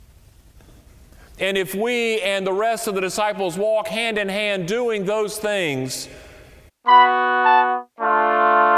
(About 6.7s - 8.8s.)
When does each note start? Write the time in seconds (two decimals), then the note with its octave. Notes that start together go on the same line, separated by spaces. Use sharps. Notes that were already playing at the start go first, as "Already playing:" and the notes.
6.87 B3 F#4 B5
7.44 A5
8.01 A3 D4 F4